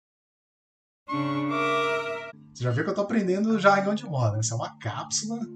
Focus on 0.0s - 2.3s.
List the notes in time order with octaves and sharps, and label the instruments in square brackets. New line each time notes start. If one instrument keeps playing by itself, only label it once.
[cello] C#3 D4 [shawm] C#6
[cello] A#4 E5 [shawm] D6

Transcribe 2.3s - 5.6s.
Você já viu que eu tô aprendendo jargão de moda, né? Isso é uma cápsula.